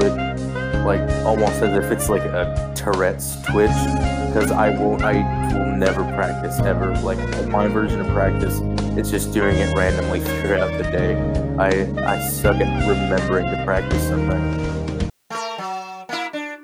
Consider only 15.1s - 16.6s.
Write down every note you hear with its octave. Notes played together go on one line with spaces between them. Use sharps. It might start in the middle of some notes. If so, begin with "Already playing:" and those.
A3 A#4
F#3
A#3 E4
D4